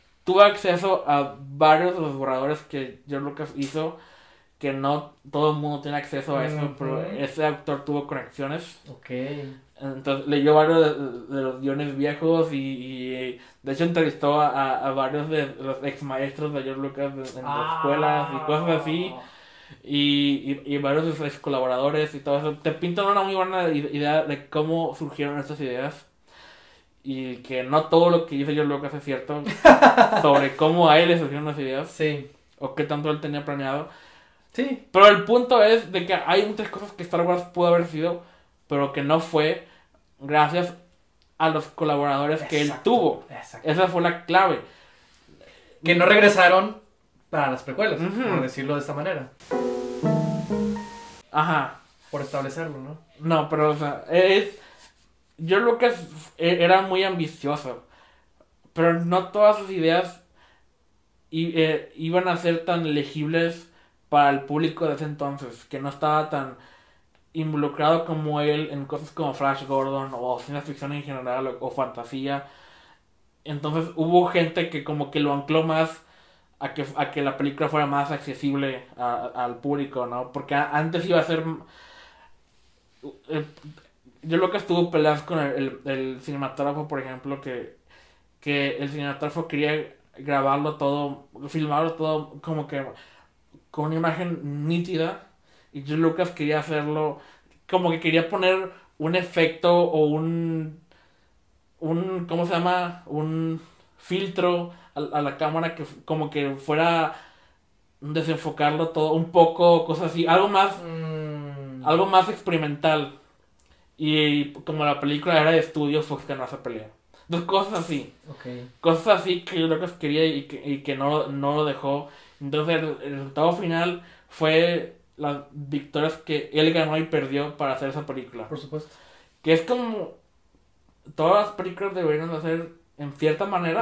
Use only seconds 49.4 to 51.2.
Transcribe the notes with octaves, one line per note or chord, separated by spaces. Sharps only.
B3 C4 F#4 G#4 B4
D#3 F3 G3 A3 E5 A5
C#2 G#3 A#4
A#5